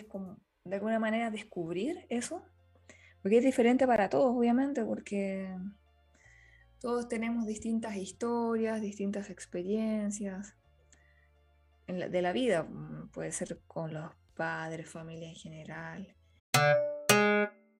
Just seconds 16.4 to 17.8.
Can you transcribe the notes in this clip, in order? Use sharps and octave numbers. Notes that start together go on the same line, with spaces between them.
D3
G#3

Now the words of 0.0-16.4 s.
como de alguna manera descubrir eso, porque es diferente para todos, obviamente, porque todos tenemos distintas historias, distintas experiencias de la vida. Puede ser con los padres, familia en general,